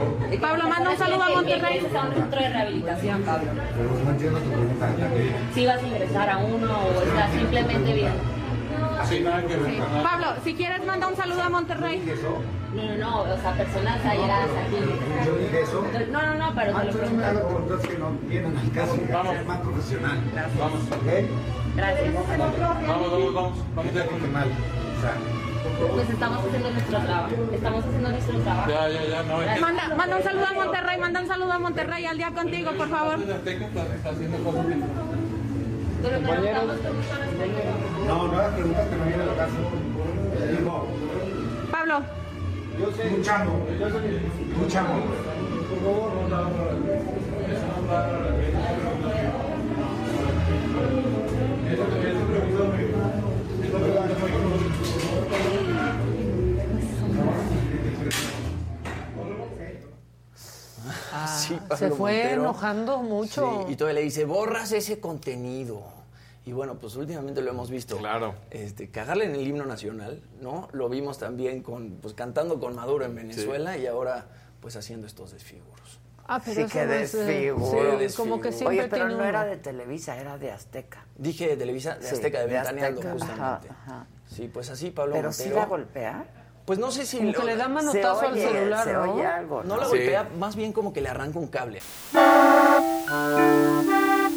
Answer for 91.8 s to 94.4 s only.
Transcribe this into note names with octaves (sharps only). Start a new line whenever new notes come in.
C#4 D4 E4 E5 G5
D3 F#6
D4 E4
G4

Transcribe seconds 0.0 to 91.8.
Pablo, manda un saludo a Monterrey. a un centro de rehabilitación, Pablo. Pero no entiendo tu pregunta. Si vas a ingresar a uno o estás simplemente bien. Sí, nada que ver. nada. Pablo, si quieres, manda un saludo a Monterrey. No, no, no, o sea, personas allegadas aquí. Yo dije eso. No, no, no, pero te lo me pregunto. entonces que no vienen al caso. Vamos. más profesional. Vamos. ¿Ok? Gracias. Vamos, vamos, vamos. Vamos a mal. O sea, Pues estamos haciendo nuestro trabajo. Estamos haciendo nuestro trabajo. Ya, ya, ya, no, es Manda, manda un saludo a Monterrey, manda un saludo a Monterrey al día contigo, por favor. Respeto. No, no hagas preguntas que no vienen al caso. Digo. Yo sé. Escuchamos. Escuchamos. Por favor. Sí, Ah, se fue Montero. enojando mucho. Sí, y todavía le dice, borras ese contenido. Y bueno, pues últimamente lo hemos visto. Claro. Este, cagarle en el himno nacional, ¿no? Lo vimos también con, pues cantando con Maduro en Venezuela y ahora pues haciendo estos desfiguros. Ah, pero Sí, que eh, desfiguro. sí, como que siempre Oye, pero tiene no era de Televisa, era de Azteca. Dije de Televisa, de Sí, Azteca, de de Ventaneando, Azteca, justamente. ajá, ajá. Sí, pues así Pablo Pero sí Montero. la golpea. Pues no sé si... Como que le da manotazo Se al celular, se ¿no? oye algo, No ¿no? la Sí. golpea, más bien como que le arranca un cable.